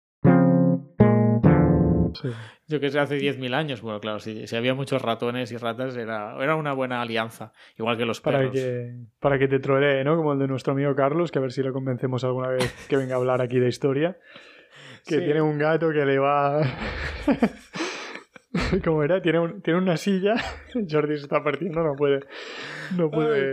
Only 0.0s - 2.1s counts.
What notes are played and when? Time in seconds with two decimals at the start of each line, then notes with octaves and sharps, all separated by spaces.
0.24 C#3 F3 C4
1.00 A#2 G#3
1.43 D1 E2 D3 F3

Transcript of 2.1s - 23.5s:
Sí. Yo que sé, hace 10.000 años. Bueno, claro, si, si había muchos ratones y ratas, era, era una buena alianza. Igual que los Para perros. que, para que te trolee, ¿no? Como el de nuestro amigo Carlos, que a ver si lo convencemos alguna vez que venga a hablar aquí de historia. Que Sí. tiene un gato que le va. ¿Cómo era? Tiene, un- tiene una silla. Jordi se está partiendo, no puede. No puede.